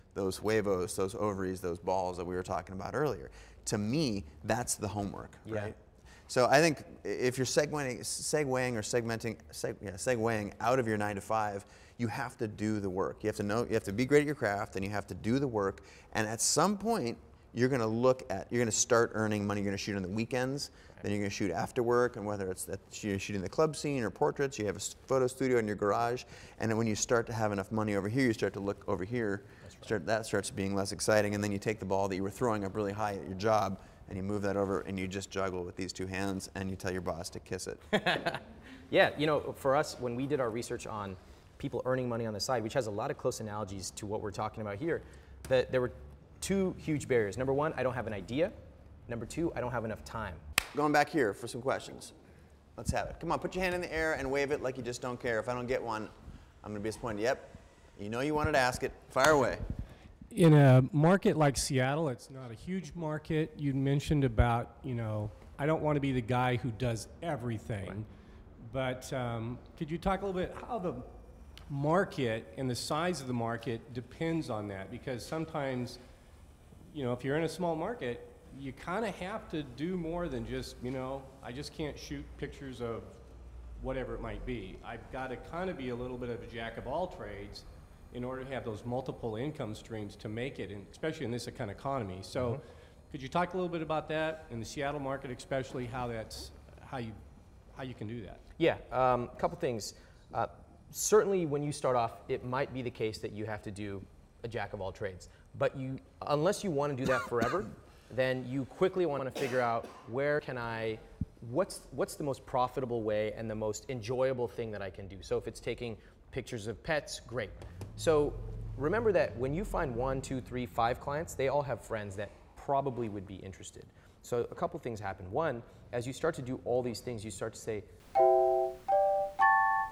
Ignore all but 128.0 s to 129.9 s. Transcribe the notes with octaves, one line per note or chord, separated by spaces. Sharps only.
F#4 C5 E5 G5
D5 G5
G5 A5 C#6 A6